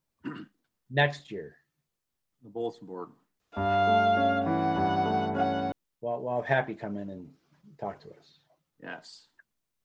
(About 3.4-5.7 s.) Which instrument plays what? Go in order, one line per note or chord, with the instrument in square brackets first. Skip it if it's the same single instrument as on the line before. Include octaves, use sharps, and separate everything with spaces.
[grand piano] G2 [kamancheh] F5
[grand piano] A3
C#4
[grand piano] E3 [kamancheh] F#5
[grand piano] G2
A3
[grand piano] C#4 [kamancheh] F#5